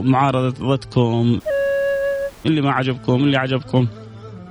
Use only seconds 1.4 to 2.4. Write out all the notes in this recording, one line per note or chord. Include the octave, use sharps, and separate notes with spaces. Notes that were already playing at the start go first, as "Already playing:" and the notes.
D#5
C#5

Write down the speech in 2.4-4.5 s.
اللي ما عجبكم اللي عجبكم.